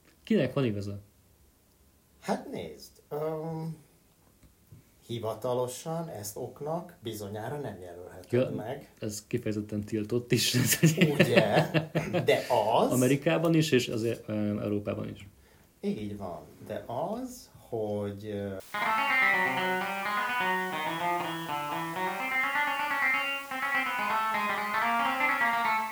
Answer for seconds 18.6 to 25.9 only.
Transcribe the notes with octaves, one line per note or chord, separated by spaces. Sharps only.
G#3
A#3
A3
C#4
C4
G3
F#3
C3
F#3
G3
G#3
B3
B3
F#3
D#3
E3
F3
D#3
E3
D3
E3
F#3
G3
C4
C4
C#4
D4
C#4
D4
C#4
C4
C#4
C4
C#4
C4
B3
G#3
A3
G#3
G3
G#3
A3
A#3
C#4
C4
D4
C#4
A#3
A#3
A3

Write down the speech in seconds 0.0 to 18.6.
Kinek van igaza? Hát nézd, um, hivatalosan ezt oknak bizonyára nem jelölheted Ja. meg. Ez kifejezetten tiltott is. Ugye? De az... Amerikában is, és azért Európában is. Így van. De az, hogy